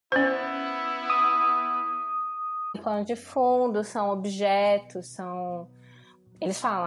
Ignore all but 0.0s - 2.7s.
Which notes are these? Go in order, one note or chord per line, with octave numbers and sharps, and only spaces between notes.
B3 C#4 E4 C5
D#6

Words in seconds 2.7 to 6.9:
São plano de fundo, são objetos, são. Eles falam